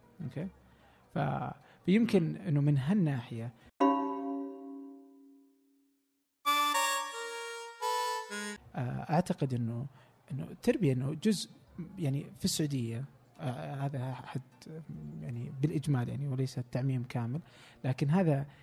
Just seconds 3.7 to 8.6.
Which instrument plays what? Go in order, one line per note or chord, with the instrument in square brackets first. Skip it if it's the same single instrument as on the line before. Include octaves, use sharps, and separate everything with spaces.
[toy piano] C#4 D#4 G4 C#5 F5 B5
[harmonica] D4 D6
C#5 A#5
A#4
A4 B4
G#3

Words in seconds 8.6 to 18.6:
آه، أعتقد إنه إنه التربيه إنه جزء يعني في السعودية هذا احد يعني بالإجمال يعني وليس التعميم كامل. لكن هذا